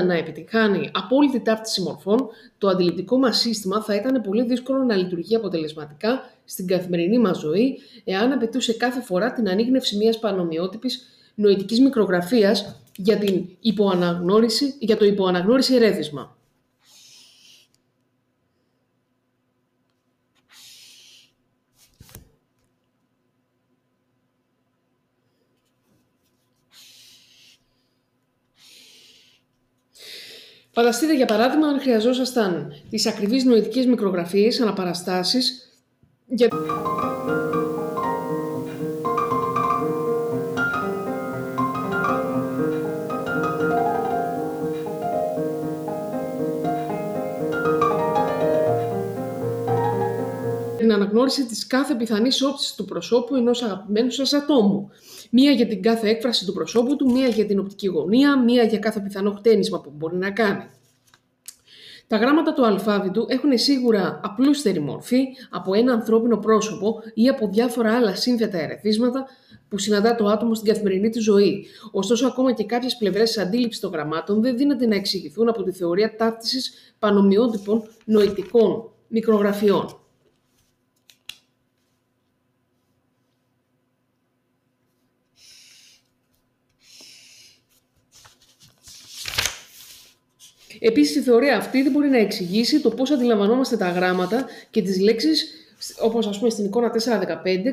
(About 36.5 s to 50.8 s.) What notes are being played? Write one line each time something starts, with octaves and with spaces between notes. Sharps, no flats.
D#3 D#6
D6
G#3
C6
D6
C4 D#6
D#3 F6
D#3 D6
G#3
C6
C4 A#5
D#3
C3
D#3
A#3 C6
D6
C3 C6
C6
C3 D6
C6
D6
D#3
A#3
C3
C3 F6
D#6
G3
C4
C3
C3 C6
D#6
G3
F6
D6
C4 D#6
C3
D#3
G#3
C4 D#6
F6
D#3
D#6
D#3 F6
F5
G5
G#3 G#5
G5
G5
C4 F5
D#3
D#3
G#3
F5
C4 D#5
D#3
D#3
G#3
C4
D#3
D#3 F5
G#3
C4
D#3
F6
D#3 D#6
D6
G#3
A#5
C4 G#5
D5
D#3 D#5
D#5
A#2 F5
G3
C4
A#2
A#2 G5
A#5
G#5
G3
G#5
C4
A#2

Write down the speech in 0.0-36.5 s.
να επιτυχάνει απόλυτη ταύτιση μορφών, το αντιληπτικό μας σύστημα θα ήταν πολύ δύσκολο να λειτουργεί αποτελεσματικά στην καθημερινή μας ζωή, εάν απαιτούσε κάθε φορά την ανείχνευση μιας πανομοιότυπης νοητικής μικρογραφίας για, την υποαναγνώριση, για το υποαναγνώριση ερέθισμα. Φανταστείτε για παράδειγμα αν χρειαζόσασταν τις ακριβείς νοητικές μικρογραφίες αναπαραστάσεις για